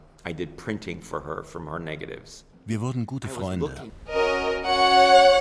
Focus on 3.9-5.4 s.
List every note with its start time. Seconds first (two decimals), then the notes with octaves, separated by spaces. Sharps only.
4.11 C#4 F#4 A#4 D#5
4.67 C#4 F#4 C#5 F#5